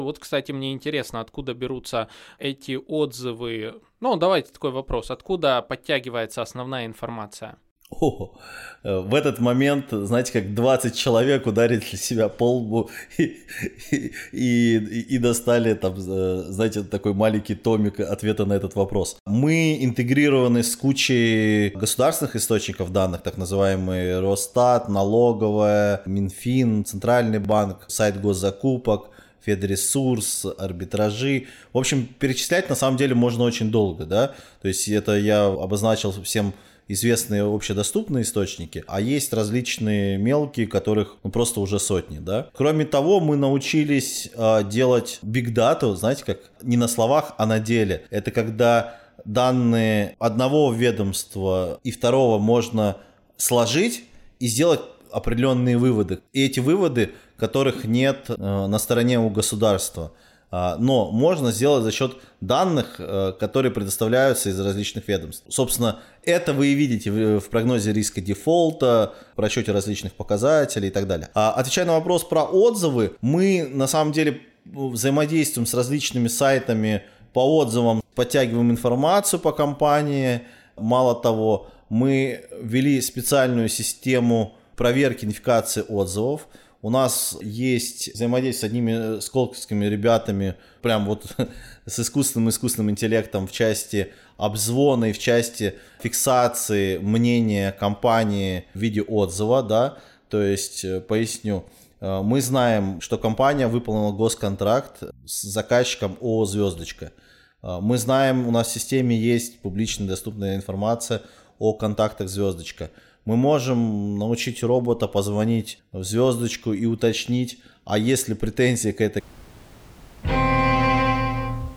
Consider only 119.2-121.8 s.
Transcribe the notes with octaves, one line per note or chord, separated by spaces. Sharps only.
D#1 B2 C4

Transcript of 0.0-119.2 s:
Вот, кстати, мне интересно, откуда берутся эти отзывы. Ну, давайте такой вопрос. Откуда подтягивается основная информация? О, э, в этот момент, знаете, как 20 человек ударили себя по лбу и, и, и достали там, э, знаете, такой маленький томик ответа на этот вопрос. Мы интегрированы с кучей государственных источников данных, так называемые Росстат, налоговая, Минфин, Центральный банк, сайт госзакупок, Федресурс, арбитражи. В общем, перечислять на самом деле можно очень долго, да. То есть это я обозначил всем известные общедоступные источники, а есть различные мелкие, которых ну, просто уже сотни, да. Кроме того, мы научились э, делать data, знаете, как не на словах, а на деле. Это когда данные одного ведомства и второго можно сложить и сделать определенные выводы. И эти выводы, которых нет э, на стороне у государства. А, но можно сделать за счет данных, э, которые предоставляются из различных ведомств. Собственно, это вы и видите в прогнозе риска дефолта, в расчете различных показателей и так далее. А отвечая на вопрос про отзывы, мы на самом деле взаимодействуем с различными сайтами по отзывам, подтягиваем информацию по компании. Мало того, мы ввели специальную систему проверки идентификации отзывов. У нас есть взаимодействие с одними э, сколковскими ребятами, прям вот с искусственным искусственным интеллектом в части обзвона и в части фиксации мнения компании в виде отзыва, да, то есть, э, поясню, э, мы знаем, что компания выполнила госконтракт с заказчиком ООО «Звездочка». Мы знаем, у нас в системе есть публично доступная информация о контактах звездочка. Мы можем научить робота позвонить в звездочку и уточнить, а есть ли претензии к этой